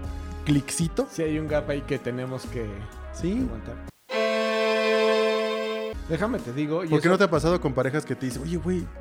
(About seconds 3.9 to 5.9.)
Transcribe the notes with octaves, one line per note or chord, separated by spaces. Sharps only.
A3 C5